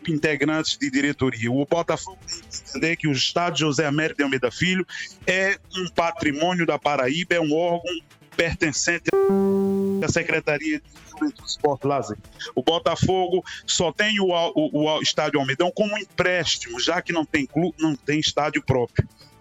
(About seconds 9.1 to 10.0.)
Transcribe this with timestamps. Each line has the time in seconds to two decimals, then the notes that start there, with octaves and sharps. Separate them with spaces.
9.13 G4
9.29 G3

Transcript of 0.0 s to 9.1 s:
integrantes de diretoria. O Botafogo tem que entender que o Estado José Américo de Almeida Filho é um patrimônio da Paraíba, é um órgão pertencente